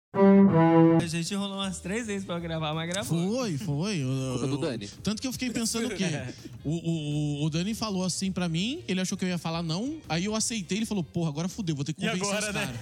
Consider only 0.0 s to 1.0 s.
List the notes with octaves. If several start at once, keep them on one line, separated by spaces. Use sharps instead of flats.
G3
E3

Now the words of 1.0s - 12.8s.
A gente rolou umas três vezes pra gravar, mas gravou. Foi, foi. Eu- do eu- Dani. Tanto que eu fiquei pensando o quê? O, o, o Dani falou assim pra mim, ele achou que eu ia falar não, aí eu aceitei, ele falou, porra, agora fudeu, vou ter que convencer agora, os né?